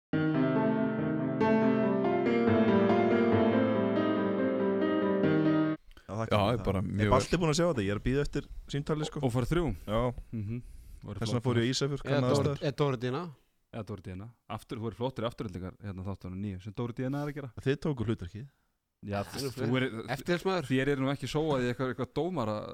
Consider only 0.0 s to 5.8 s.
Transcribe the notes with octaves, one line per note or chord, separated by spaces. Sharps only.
D#3
C3
A3
C3
D#3
C3
A3
C3
G3
F4
A#3
A2
G3
F4
A#3
A2
C4
G3
D#4
G3
C4
G3
D#4
G3
D#3
D#4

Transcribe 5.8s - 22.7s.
Já, það er bara Ég mjög er alltaf búin að sjá þetta, ég er að býða eftir símtali sko. Og fór þrjú? Já, mm -hmm. þess vegna fór ég í Ísafjörg eða Dóri- eða Dóri Dína Já, Dóri Díana. Aftur, þú er flottir afturöldingar hérna þáttunum nýju sem Dóri Díana er að gera. Þið tóku hlutverkið Já, eru er eftirlismæður Þér er nú ekki sóað í eitthvað, eitthvað dómara